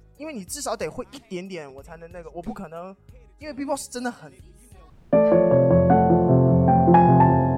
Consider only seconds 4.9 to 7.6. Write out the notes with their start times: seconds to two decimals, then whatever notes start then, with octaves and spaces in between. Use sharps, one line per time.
5.13 A3 D5
5.31 F3 C#5
5.51 C3 C#5
5.70 F2 C#5
5.90 A3 F#5
6.10 F3
6.29 C3
6.49 F2
6.68 A3 G5
6.87 F3
6.94 G#5
7.08 C3
7.20 A5
7.27 F2